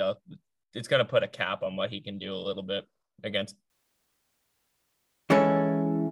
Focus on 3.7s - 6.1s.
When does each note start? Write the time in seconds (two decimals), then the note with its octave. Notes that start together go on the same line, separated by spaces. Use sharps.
5.30 E3 G#3 C#4 E4 A4